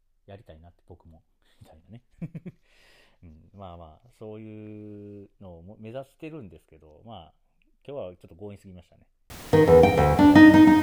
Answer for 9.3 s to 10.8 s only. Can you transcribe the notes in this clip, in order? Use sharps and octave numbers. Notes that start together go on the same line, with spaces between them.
D#3
E2
G5
D2
D4
D#4
D#4
D#4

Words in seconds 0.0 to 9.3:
やりたいなって僕も、みたいなね。うん、まあまあ、そういうのを目指してるんですけど、まあ、今日はちょっと強引すぎましたね。